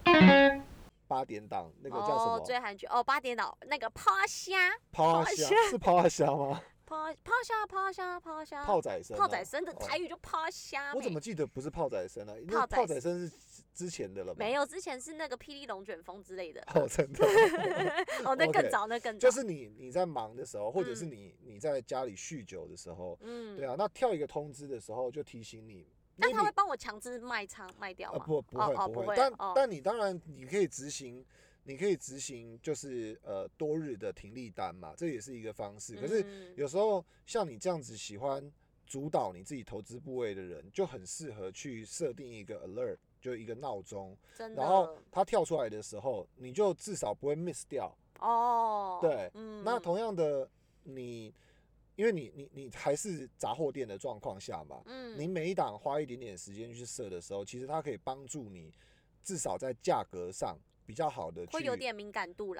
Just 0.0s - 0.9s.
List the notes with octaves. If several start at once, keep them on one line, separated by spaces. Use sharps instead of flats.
F4
D#4
F#3
C#4